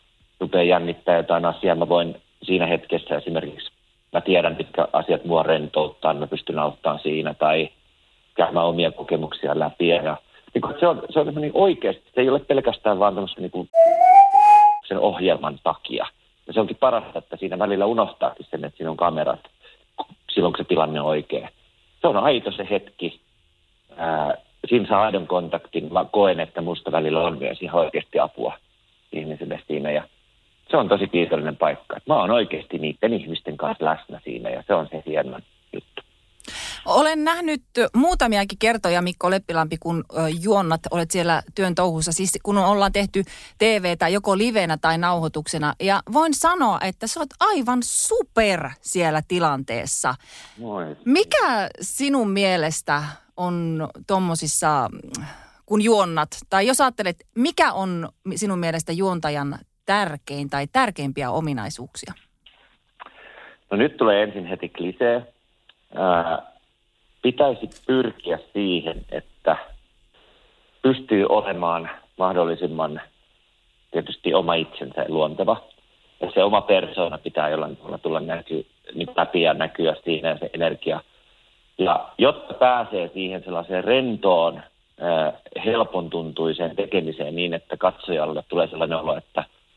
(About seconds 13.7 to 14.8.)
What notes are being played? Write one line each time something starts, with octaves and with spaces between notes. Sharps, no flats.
E5
F5
F#5
G5
G5
G#5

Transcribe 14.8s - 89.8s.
sen ohjelman takia. Ja se onkin parasta, että siinä välillä unohtaakin sen, että siinä on kamerat silloin, kun se tilanne on oikea. Se on aito se hetki. Ää, siinä saa aidon kontaktin. Mä koen, että musta välillä on myös ihan oikeasti apua ihmisille siinä. Ja se on tosi kiitollinen paikka. Mä oon oikeasti niiden ihmisten kanssa läsnä siinä ja se on se hieno. Olen nähnyt muutamiakin kertoja, Mikko Leppilampi, kun juonnat, olet siellä työn touhussa, siis kun ollaan tehty TVtä joko livenä tai nauhoituksena. Ja voin sanoa, että sä oot aivan super siellä tilanteessa. Moi. Mikä sinun mielestä on tuommoisissa, kun juonnat, tai jos ajattelet, mikä on sinun mielestä juontajan tärkein tai tärkeimpiä ominaisuuksia? No nyt tulee ensin heti klisee. Ää, pitäisi pyrkiä siihen, että pystyy olemaan mahdollisimman tietysti oma itsensä luonteva. Ja se oma persoona pitää jollain tavalla tulla näky, niin läpi ja näkyä siinä ja se energia. Ja jotta pääsee siihen sellaiseen rentoon, helpon tuntuiseen tekemiseen niin, että katsojalle tulee sellainen olo, että